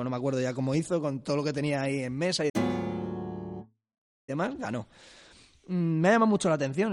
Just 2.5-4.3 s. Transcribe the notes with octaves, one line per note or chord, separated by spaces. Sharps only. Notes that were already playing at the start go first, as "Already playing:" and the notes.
D2 G#2 F#3 B3 F4 C#5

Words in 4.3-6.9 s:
demás. Ganó. Mm, Me ha llamado mucho la atención.